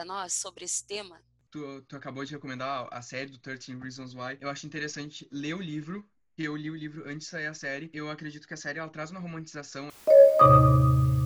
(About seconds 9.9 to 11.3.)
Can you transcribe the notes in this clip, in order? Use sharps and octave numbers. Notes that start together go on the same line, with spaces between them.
C#5 D#5
D#2 A2 C3 D6 D#6